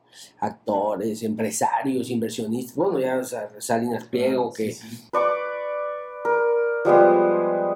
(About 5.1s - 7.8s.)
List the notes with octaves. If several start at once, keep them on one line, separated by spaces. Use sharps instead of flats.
B4 D5 C#6 D6
A#4
F3 G3 G#3 B3